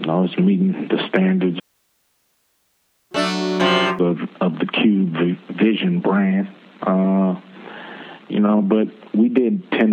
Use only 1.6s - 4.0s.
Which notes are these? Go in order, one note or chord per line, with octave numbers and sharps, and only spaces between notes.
F#3 A3 D4 F#4
F#2 C3 F3